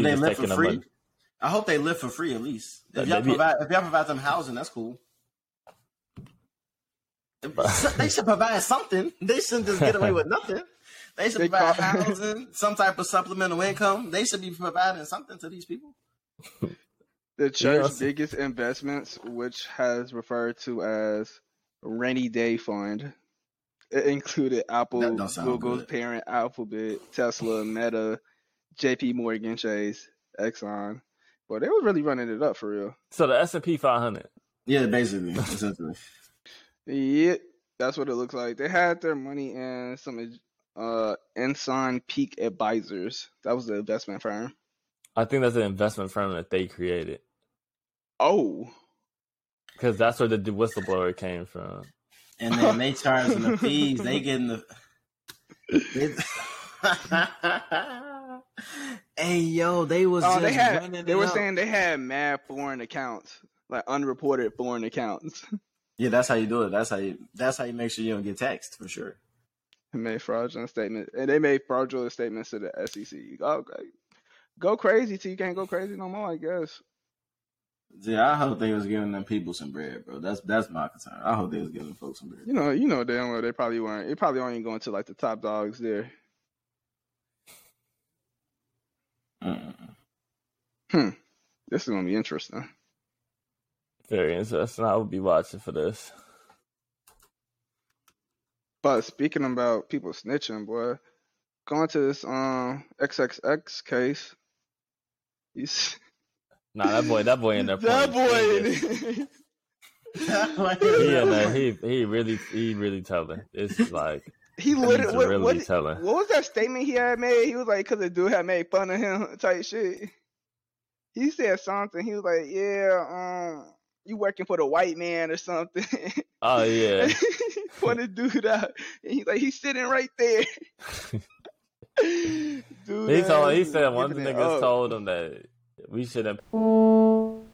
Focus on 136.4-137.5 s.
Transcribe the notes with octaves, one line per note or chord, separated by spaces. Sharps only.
A3